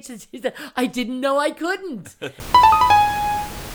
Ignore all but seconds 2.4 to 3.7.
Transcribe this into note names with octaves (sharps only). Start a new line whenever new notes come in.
B5
A5
D#6
B5
G#5